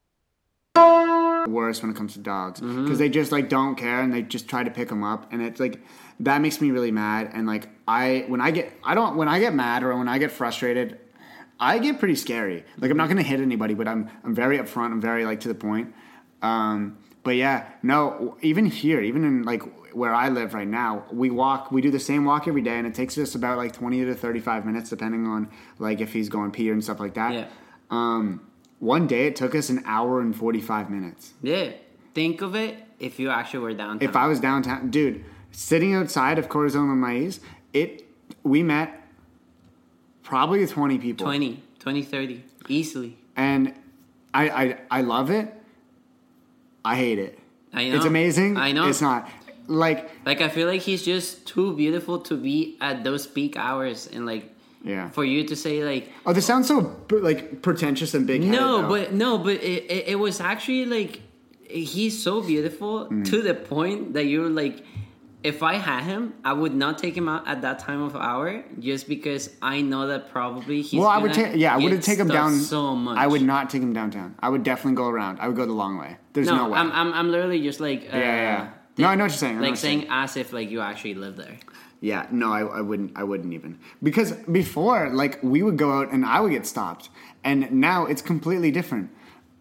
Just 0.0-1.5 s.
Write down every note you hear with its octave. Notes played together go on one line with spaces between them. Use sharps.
E4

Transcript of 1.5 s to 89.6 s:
worst when it comes to dogs because Mm-hmm. they just like don't care and they just try to pick them up, and it's like that makes me really mad. And like I, when I get, I don't when I get mad or when I get frustrated, I get pretty scary. Like I'm not gonna hit anybody, but I'm I'm very upfront. I'm very like to the point. Um, but yeah, no, even here, even in like where I live right now, we walk, we do the same walk every day, and it takes us about like 20 to 35 minutes, depending on like if he's going pee and stuff like that. Yeah. Um, one day it took us an hour and 45 minutes. Yeah. Think of it if you actually were downtown. If I was downtown, dude, sitting outside of Corazon and Maiz, it, we met probably 20 people. 20, 20, 30, easily. And I, I, I love it. I hate it. I know. It's amazing. I know. It's not. Like, Like I feel like he's just too beautiful to be at those peak hours, and like yeah. for you to say like Oh, this sounds so like pretentious and big. no, but no, but it, it, it was actually like he's so beautiful Mm. to the point that you're like. If I had him, I would not take him out at that time of hour just because I know that probably he's. well, I would take. Yeah, I wouldn't take him down so much. I would not take him downtown. I would definitely go around. I would go the long way. There's no, No, way. I'm, I'm I'm literally just like uh, yeah, yeah. No, I know what you're saying. I like you're saying as if like you actually live there. Yeah, no, I, I wouldn't. I wouldn't even because before, like, we would go out and I would get stopped, and now it's completely different.